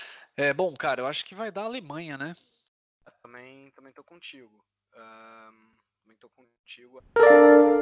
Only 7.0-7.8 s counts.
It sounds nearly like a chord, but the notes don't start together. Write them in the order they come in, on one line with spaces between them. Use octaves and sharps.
A#4 A4 D5 F5 D4